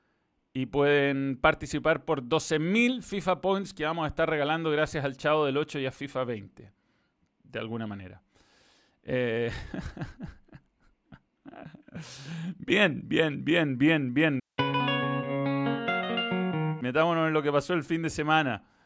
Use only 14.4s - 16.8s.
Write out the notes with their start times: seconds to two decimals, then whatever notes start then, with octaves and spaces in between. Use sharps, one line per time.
14.59 C#3 B4
14.74 B4
14.80 B3
14.88 C#5
15.02 C#3
15.23 C#3
15.46 C#4
15.66 A#3
15.88 F#3 F5
16.03 D#5
16.09 A#3
16.17 F5
16.31 F#3
16.53 D#3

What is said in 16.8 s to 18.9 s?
Metámonos en lo que pasó el fin de semana.